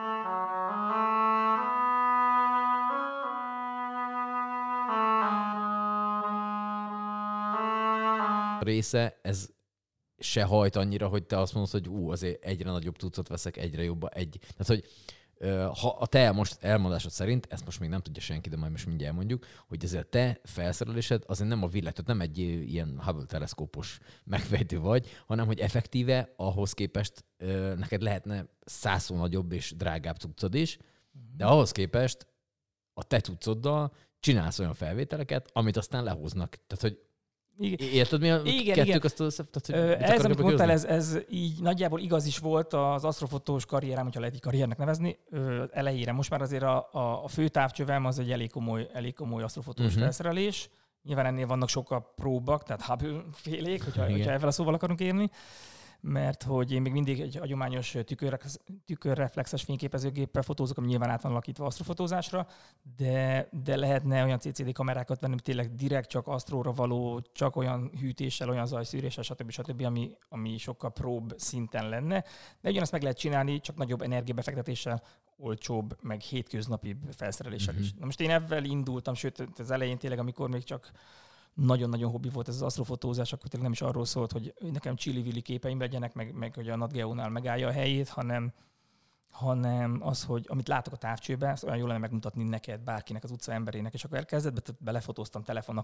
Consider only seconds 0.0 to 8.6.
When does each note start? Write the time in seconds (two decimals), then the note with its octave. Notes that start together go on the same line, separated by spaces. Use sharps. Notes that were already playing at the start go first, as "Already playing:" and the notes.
Already playing: A3
0.24 F#3
0.46 F#3
0.69 G#3
0.91 A3
1.57 B3
2.91 C#4
3.24 B3
4.89 A3
5.22 G#3
5.55 G#3
6.22 G#3
6.88 G#3
7.54 A3
8.20 G#3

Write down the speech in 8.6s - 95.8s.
része, ez se hajt annyira, hogy te azt mondod, hogy ú, azért egyre nagyobb tucot veszek, egyre jobb egy. Tehát, hogy ha a te most elmondásod szerint, ezt most még nem tudja senki, de majd most mindjárt elmondjuk, hogy azért a te felszerelésed azért nem a világ, tehát nem egy ilyen Hubble teleszkópos megfejtő vagy, hanem hogy effektíve ahhoz képest neked lehetne százszor nagyobb és drágább cuccod is, de ahhoz képest a te cuccoddal csinálsz olyan felvételeket, amit aztán lehoznak. Tehát, hogy Igen. érted mi a Igen, kettők igen. azt tehát, hogy Ö, Ez, amit mondtál, ez, ez így nagyjából igaz is volt az asztrofotós karrierem, hogyha lehet így karriernek nevezni, ö, elejére. Most már azért a, a, a fő távcsövem az egy elég komoly, elég komoly asztrofotós uh-huh. felszerelés. Nyilván ennél vannak sokkal próbak, tehát Hubble félék, hogyha, Igen. hogyha ezzel a szóval akarunk érni mert hogy én még mindig egy hagyományos tükörreflex- tükörreflexes fényképezőgéppel fotózok, ami nyilván át van alakítva asztrofotózásra, de, de lehetne olyan CCD kamerákat venni, ami tényleg direkt csak asztróra való, csak olyan hűtéssel, olyan zajszűréssel, stb. stb., ami, ami sokkal prób szinten lenne. De ugyanazt meg lehet csinálni, csak nagyobb energiabefektetéssel, olcsóbb, meg hétköznapi felszereléssel Mhm. is. Na most én ebben indultam, sőt, az elején tényleg, amikor még csak nagyon-nagyon hobbi volt ez az asztrofotózás, akkor tényleg nem is arról szólt, hogy nekem csili képeim legyenek, meg, meg hogy a NatGeo-nál megállja a helyét, hanem, hanem az, hogy amit látok a távcsőben, azt olyan jól lenne megmutatni neked, bárkinek, az utca emberének, és akkor elkezdett, belefotóztam telefonnak,